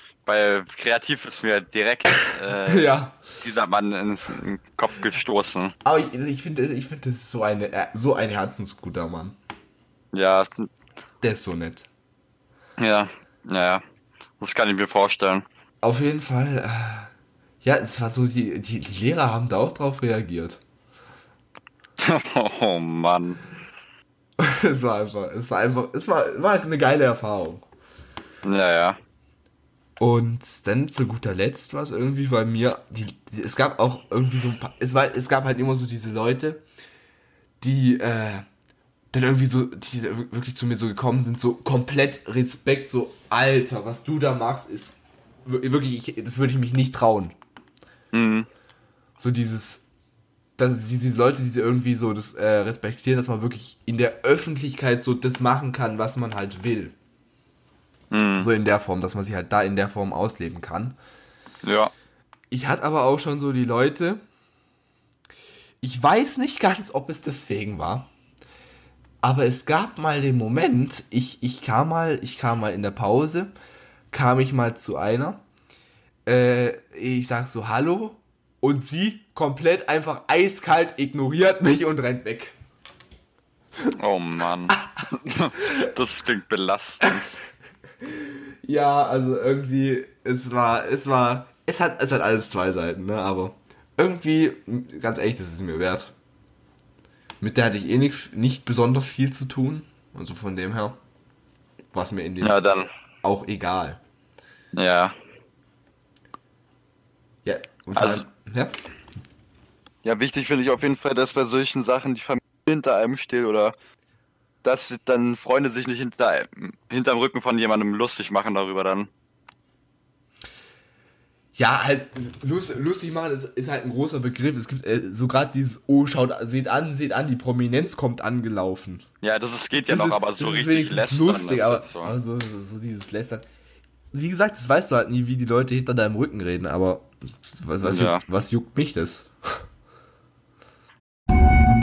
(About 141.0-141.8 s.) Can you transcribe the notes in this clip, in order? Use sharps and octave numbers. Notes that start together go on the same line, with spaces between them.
D1 F#5
A#2